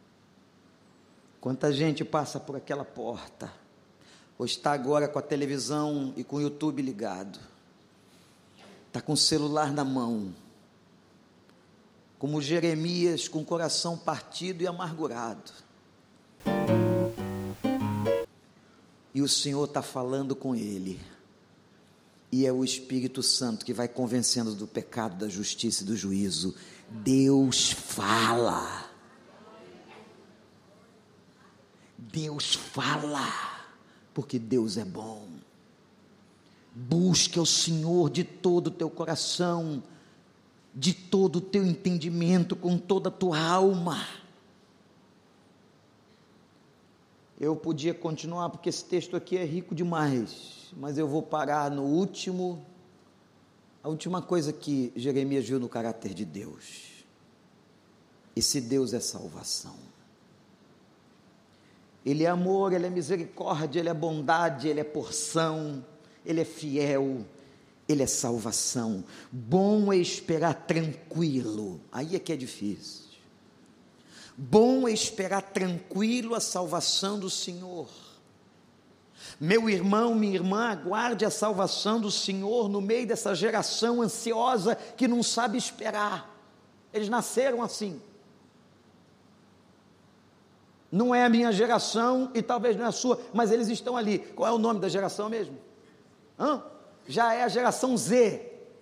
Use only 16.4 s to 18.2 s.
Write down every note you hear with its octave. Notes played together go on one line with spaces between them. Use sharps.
D#2 D3 G3 F4 D5
A2 F3 F#3 D#4 E4 C#5
G2 F#4
C4 D4 C5
G#2 C#3 G#3
E4 A#4 C#5 E5